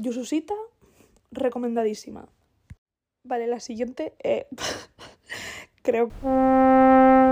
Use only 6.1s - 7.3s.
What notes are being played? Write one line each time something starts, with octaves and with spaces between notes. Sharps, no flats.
C4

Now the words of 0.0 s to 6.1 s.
Yususita, recomendadísima. Vale, la siguiente. Eh, creo